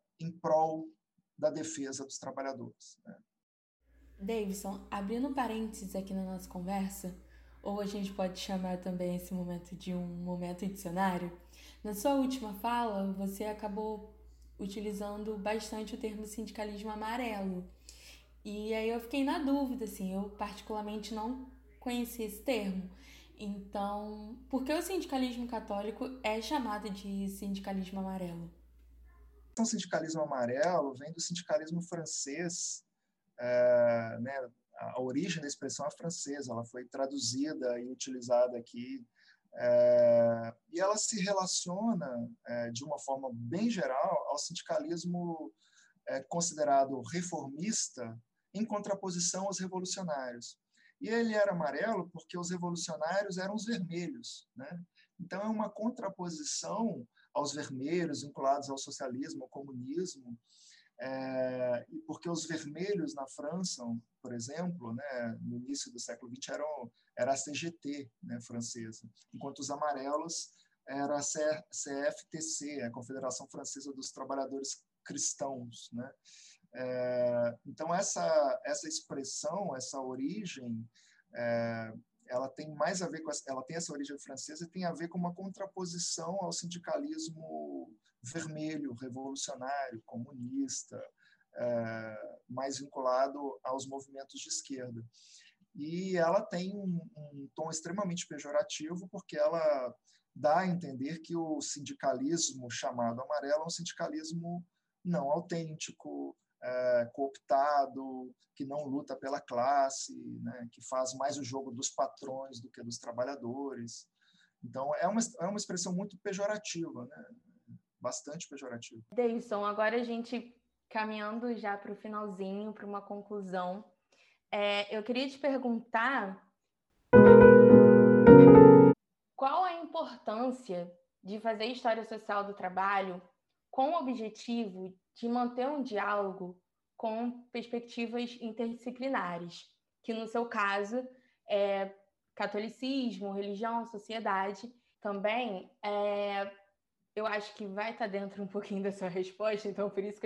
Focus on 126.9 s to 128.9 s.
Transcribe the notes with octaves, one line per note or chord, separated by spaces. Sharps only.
B2 G#3 B3 B4
A#4
B4
B2 G#3 B3
C#3 F#3 B3 A#4
G#4
A4